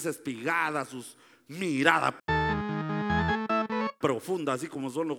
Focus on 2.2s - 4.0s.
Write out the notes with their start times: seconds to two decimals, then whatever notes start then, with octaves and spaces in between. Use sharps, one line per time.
2.28 D#2 A4 A5
2.49 G#3
2.69 D#3
2.89 G#3
3.10 E2 G#5
3.19 A5
3.28 A3 G#4 G#5
3.49 A3 E4 E5
3.70 A3 B4
3.81 C#5